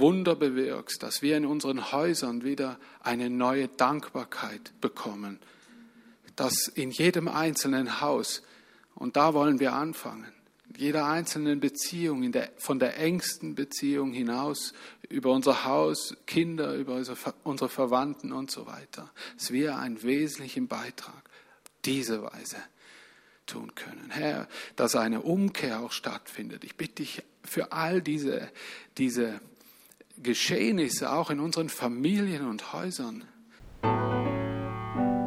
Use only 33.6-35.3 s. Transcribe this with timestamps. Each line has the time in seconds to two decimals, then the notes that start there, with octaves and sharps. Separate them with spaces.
33.83 A2 F#3 B3 A4 A5
33.97 B3 B4
34.11 B3 B4
34.25 C#4 C#5
34.95 B2 G3 B3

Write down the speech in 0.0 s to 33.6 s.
Wunder bewirkst, dass wir in unseren Häusern wieder eine neue Dankbarkeit bekommen dass in jedem einzelnen Haus, und da wollen wir anfangen, jeder einzelnen Beziehung, der, von der engsten Beziehung hinaus, über unser Haus, Kinder, über unsere Verwandten und so weiter, dass wir einen wesentlichen Beitrag diese Weise tun können. Herr, dass eine Umkehr auch stattfindet. Ich bitte dich für all diese, diese Geschehnisse auch in unseren Familien und Häusern,